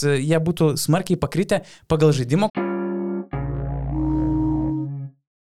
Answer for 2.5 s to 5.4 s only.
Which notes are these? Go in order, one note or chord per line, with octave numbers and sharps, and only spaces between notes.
G3 C#4 F4
A#1 C#3
D#4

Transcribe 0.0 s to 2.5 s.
e, jie būtų smarkiai pakritę, pagal žaidimo